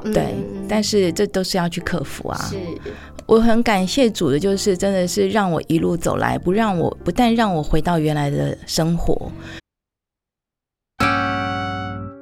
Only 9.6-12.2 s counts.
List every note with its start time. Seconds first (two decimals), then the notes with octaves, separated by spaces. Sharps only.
11.00 A#1 G2 A#3 C#4 G4 F#5 E6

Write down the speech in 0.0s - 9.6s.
嗯对，嗯但是这都是要去克服啊。是我很感谢主的，就是真的是让我一路走来，不让我不但让我回到原来的生活，